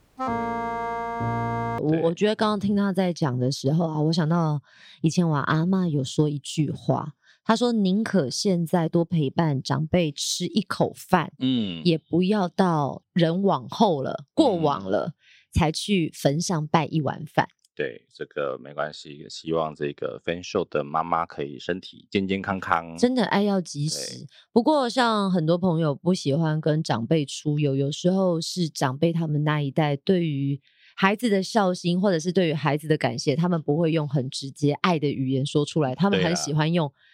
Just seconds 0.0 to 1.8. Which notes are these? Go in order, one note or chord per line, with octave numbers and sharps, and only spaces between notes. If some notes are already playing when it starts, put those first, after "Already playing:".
C4
A#1 A#2 A3 A#3
A#1 A#2 A3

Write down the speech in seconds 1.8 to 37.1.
我我觉得刚刚听他在讲的时候啊，我想到以前我阿嬷有说一句话，她说：“宁可现在多陪伴长辈吃一口饭，嗯，也不要到人往后了、过往了、嗯、才去坟上拜一碗饭。”对，这个没关系，希望这个分手的妈妈可以身体健健康康。真的爱要及时。不过，像很多朋友不喜欢跟长辈出游，有时候是长辈他们那一代对于孩子的孝心，或者是对于孩子的感谢，他们不会用很直接爱的语言说出来，他们很喜欢用。